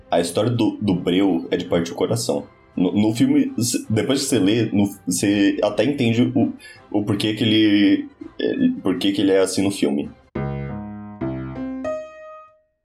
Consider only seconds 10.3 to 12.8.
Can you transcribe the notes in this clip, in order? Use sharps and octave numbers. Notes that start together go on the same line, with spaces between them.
C#2
G#2
C2
C4
D#5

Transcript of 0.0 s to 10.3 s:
A história do, do Breu é de parte do coração. No, no filme, depois que você lê, no- você até entende o, o porquê que ele, ele- porquê que ele é assim no filme.